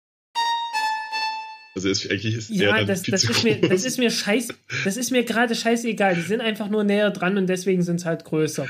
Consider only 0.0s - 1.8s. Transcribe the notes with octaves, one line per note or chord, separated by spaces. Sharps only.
A#5
A5
A5